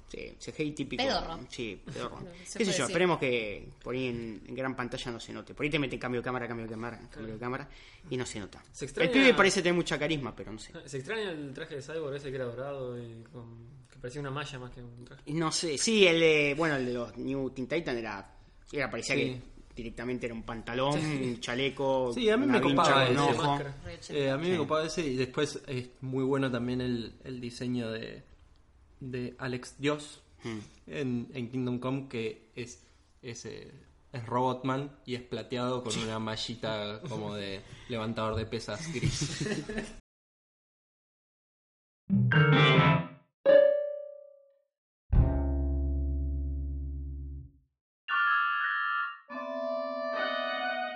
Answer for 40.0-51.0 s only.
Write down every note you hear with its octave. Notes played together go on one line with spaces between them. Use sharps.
B2 G3
D3 D#3 A4 A#4 G6 G#6
C4 G4
F2 C3 D#3 B3 E4
C#5 D5
C#2 C3
C#6 D6 F6 F#6 A6 F7
E6 G#6
F#6 A#6
B3 C4 D5 E5
D#5 F#5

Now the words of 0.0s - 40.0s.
Sí, CGI típico. Pedorro. Sí, pedorro. ¿Qué sé yo? decir. Esperemos que por ahí en, en gran pantalla no se note. Por ahí te mete cambio de cámara, cambio de cámara, cambio de cámara y no se nota. Se extraña- El pibe parece tener mucha carisma, pero no sé. Se extraña el traje de Cyborg ese que era dorado y con, que parecía una malla más que un traje. No sé, sí, el de, bueno, el de los New Teen Titan era, era parecía Sí. que directamente era un pantalón, un chaleco, Sí, a mí me copaba ese. Eh, a mí me copaba ese y después es muy bueno también el, el diseño de, de Alex Dios Hmm. en, en Kingdom Come que es, es, eh, es Robotman y es plateado con una mallita como de levantador de pesas gris.